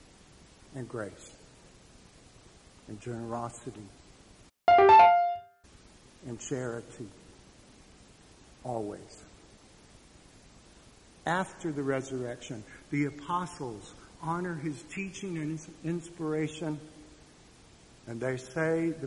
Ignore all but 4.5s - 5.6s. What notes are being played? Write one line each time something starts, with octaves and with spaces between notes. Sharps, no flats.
F5
G4
A5
F5